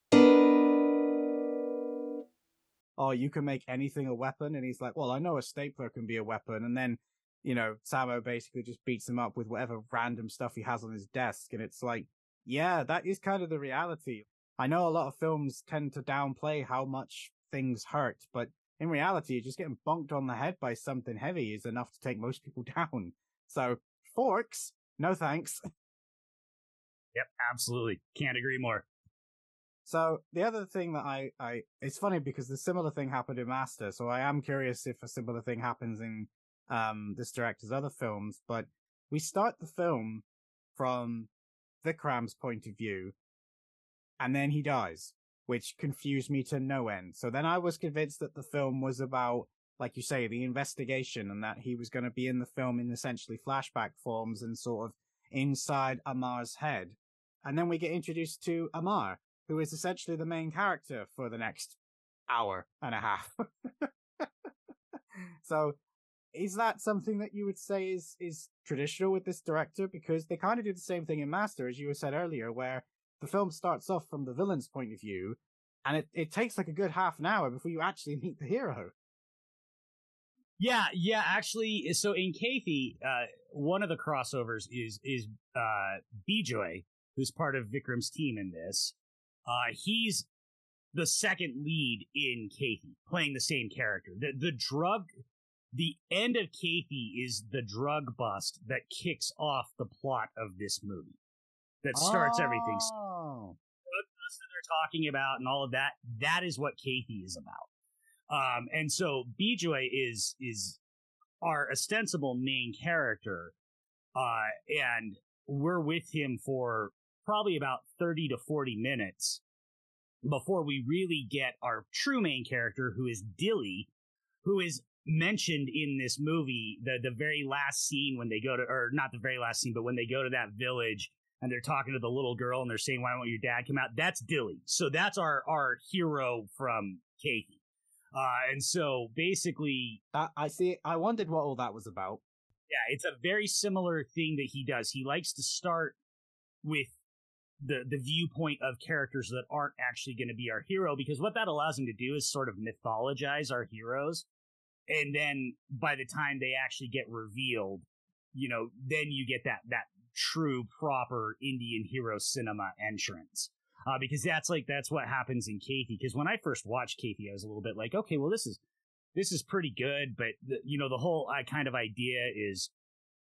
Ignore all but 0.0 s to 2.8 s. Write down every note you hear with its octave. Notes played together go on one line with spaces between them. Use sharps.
B3 D4 A#4 B4 D5 D#5